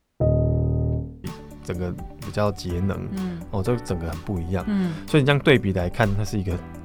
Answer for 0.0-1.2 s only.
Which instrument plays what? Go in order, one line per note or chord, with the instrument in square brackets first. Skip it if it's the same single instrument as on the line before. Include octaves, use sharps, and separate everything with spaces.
[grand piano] D#1 D#5